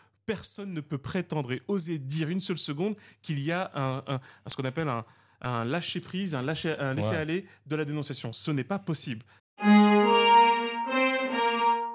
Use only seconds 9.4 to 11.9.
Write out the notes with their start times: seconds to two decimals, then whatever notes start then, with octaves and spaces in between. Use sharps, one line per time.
9.60 G#3 G#4
10.03 A#3 A#4
10.89 C4 C5
11.30 A#3 A#4